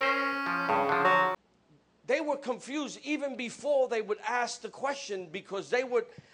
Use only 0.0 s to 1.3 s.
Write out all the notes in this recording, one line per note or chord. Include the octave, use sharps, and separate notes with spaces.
C#4 A#4 C5
F3
G2 C#3
D3 F3
F#3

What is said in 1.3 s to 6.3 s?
they were confused even before they would ask the question because they would